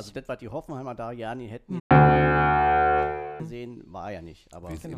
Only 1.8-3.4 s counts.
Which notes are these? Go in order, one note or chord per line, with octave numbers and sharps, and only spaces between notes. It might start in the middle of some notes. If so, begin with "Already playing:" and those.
D2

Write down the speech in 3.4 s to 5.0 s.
gesehen, war ja nicht. Aber Wisst Genau.